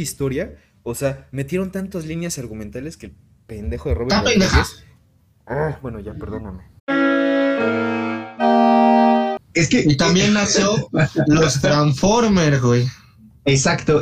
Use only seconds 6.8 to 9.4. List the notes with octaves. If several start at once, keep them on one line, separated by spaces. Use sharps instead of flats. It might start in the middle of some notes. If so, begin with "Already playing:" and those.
E3 C#4
A2 A#3
A#3 G4 D#5